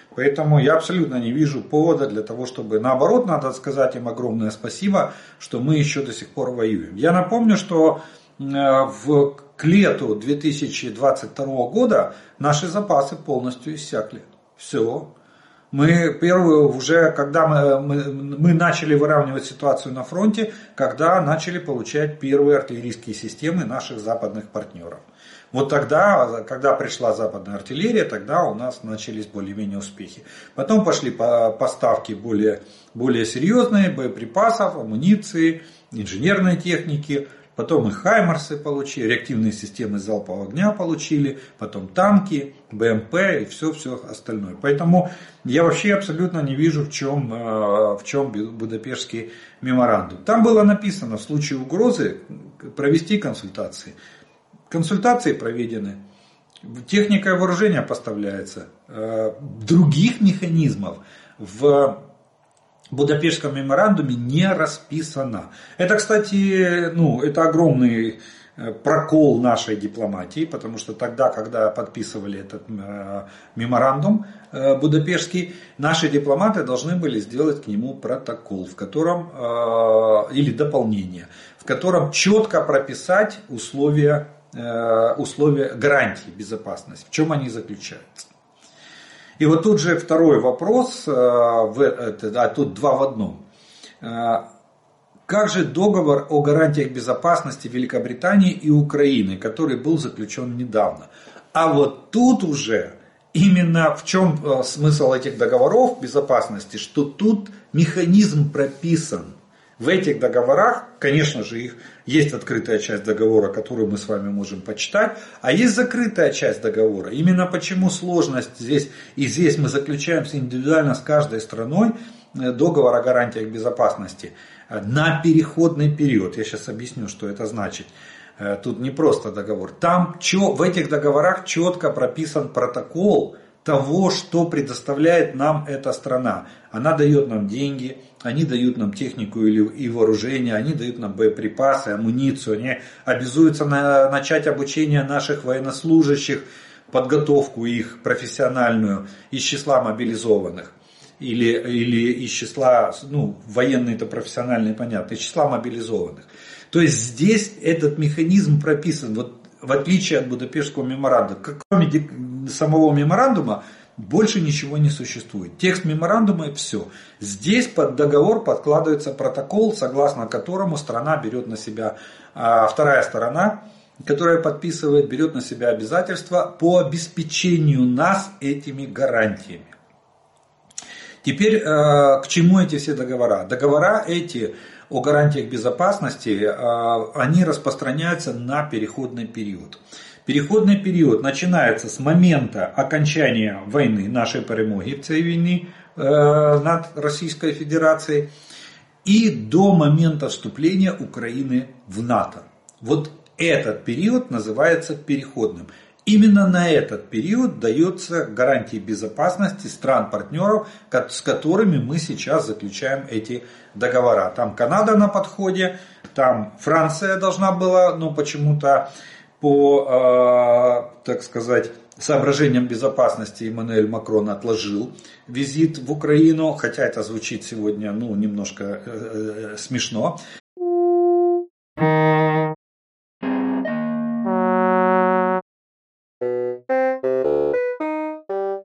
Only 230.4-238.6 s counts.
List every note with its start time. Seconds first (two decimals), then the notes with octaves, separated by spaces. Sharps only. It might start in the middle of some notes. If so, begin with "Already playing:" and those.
230.60 F4
231.80 D#3
233.23 G3 C4 G#4
233.65 A#3 D#5
234.27 F#3
236.21 B2
236.70 C4
237.04 C3
237.24 D2
237.54 B4
237.80 D#4
238.30 G3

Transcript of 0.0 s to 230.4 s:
Поэтому я абсолютно не вижу повода для того, чтобы наоборот, надо сказать им огромное спасибо, что мы еще до сих пор воюем. Я напомню, что э, в, к лету 2022 года наши запасы полностью иссякли. Все, мы первые уже, когда мы, мы, мы начали выравнивать ситуацию на фронте, когда начали получать первые артиллерийские системы наших западных партнеров. Вот тогда, когда пришла западная артиллерия, тогда у нас начались более-менее успехи. Потом пошли поставки более, более серьезные, боеприпасов, амуниции, инженерной техники– Потом и Хаймарсы получили, реактивные системы залпового огня получили, потом танки, БМП и все-все остальное. Поэтому я вообще абсолютно не вижу, в чем, э, в чем Будапештский меморандум. Там было написано в случае угрозы провести консультации. Консультации проведены, техника и вооружение поставляется. Э, других механизмов в Будапештском меморандуме не расписано. Это, кстати, ну, это огромный э, прокол нашей дипломатии, потому что тогда, когда подписывали этот э, меморандум э, Будапештский, наши дипломаты должны были сделать к нему протокол, в котором, или дополнение, в котором четко прописать условия, условия гарантии безопасности, в чем они заключаются. И вот тут же второй вопрос, а тут два в одном. Э, как же договор о гарантиях безопасности Великобритании и Украины, который был заключен недавно? А вот тут уже именно в чем э, смысл этих договоров безопасности, что тут механизм прописан– в этих договорах, конечно же, их есть открытая часть договора, которую мы с вами можем почитать, а есть закрытая часть договора. Именно почему сложность здесь, и здесь мы заключаемся индивидуально с каждой страной э, договор о гарантиях безопасности э, на переходный период. Я сейчас объясню, что это значит. Э, тут не просто договор. Там в этих договорах четко прописан протокол, того, что предоставляет нам эта страна. Она дает нам деньги, они дают нам технику или, и вооружение, они дают нам боеприпасы, амуницию, они обязуются на, начать обучение наших военнослужащих, подготовку их профессиональную из числа мобилизованных. Или, или из числа, ну, военные это профессиональные, понятно, из числа мобилизованных. То есть здесь этот механизм прописан. Вот в отличие от Будапештского меморандума, кроме самого меморандума, больше ничего не существует. Текст меморандума и все. Здесь под договор подкладывается протокол, согласно которому страна берет на себя, а вторая сторона, которая подписывает, берет на себя обязательства по обеспечению нас этими гарантиями. Теперь э, к чему эти все договора? Договора эти о гарантиях безопасности, э, они распространяются на переходный период. Переходный период начинается с момента окончания войны, нашей перемоги в цій війні э, над Российской Федерацией и до момента вступления Украины в НАТО. Вот этот период называется переходным. Именно на этот период дается гарантии безопасности стран-партнеров, с которыми мы сейчас заключаем эти договора. Там Канада на подходе, там Франция должна была, но почему-то по, э, так сказать, соображениям безопасности Эммануэль Макрон отложил визит в Украину, хотя это звучит сегодня ну, немножко э, э, смешно,